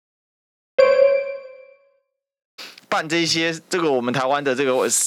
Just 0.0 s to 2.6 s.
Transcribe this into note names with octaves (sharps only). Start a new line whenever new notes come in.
C5 C#5 D7